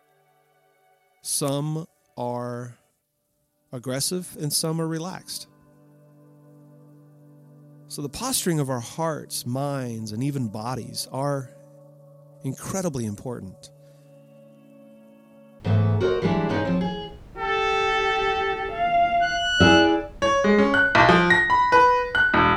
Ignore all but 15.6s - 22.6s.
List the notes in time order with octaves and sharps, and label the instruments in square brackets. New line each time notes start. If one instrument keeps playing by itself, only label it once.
[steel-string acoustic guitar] G#2 E3 A3 B3 E5
F#4 A#4 C5 D5 D#5
E3 G3 G#3 D4 E4
G2 A#2 G#3 B3 C#4 D#4
F3 C4
G#4
[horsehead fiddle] G4 [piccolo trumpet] A4
[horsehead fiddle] F5
[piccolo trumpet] F#6
[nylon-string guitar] E4 G#4 E5 [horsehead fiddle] D5
[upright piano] C#5
G#3
C#4
F#6
B1
F3
A#6
B5
B4
F#6
E1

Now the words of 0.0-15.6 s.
Some are aggressive and some are relaxed. So, the posturing of our hearts, minds, and even bodies are incredibly important.